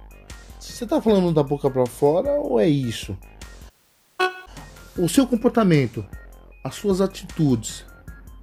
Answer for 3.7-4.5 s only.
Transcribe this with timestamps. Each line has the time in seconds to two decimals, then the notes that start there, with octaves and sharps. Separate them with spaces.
4.20 F#4